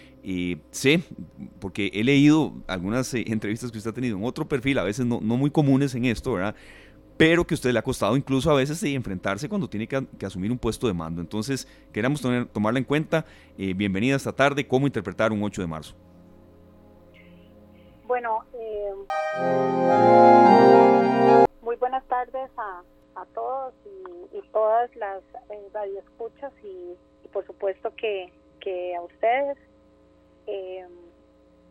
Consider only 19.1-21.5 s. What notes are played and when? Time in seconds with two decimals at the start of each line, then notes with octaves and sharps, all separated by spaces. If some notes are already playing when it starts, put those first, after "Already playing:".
Already playing: D#5 G5
19.34 C3 F3 G#3
19.89 A#2 G#3 C4 F5 G#5
20.44 C3 G3 A#3 G5 A#5
20.71 F5 G#5
20.93 G#5
20.99 C3 G3 A#3 G5 A#5
21.27 F5 G#5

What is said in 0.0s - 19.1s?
Eh, sé, porque he leído algunas entrevistas que usted ha tenido en otro perfil, a veces no, muy comunes en esto, ¿verdad? pero que a usted le ha costado incluso a veces enfrentarse cuando tiene que, asumir un puesto de mando. Entonces, queremos tomarla en cuenta. Eh, bienvenida esta tarde. ¿Cómo interpretar un 8 de marzo? Bueno, eh,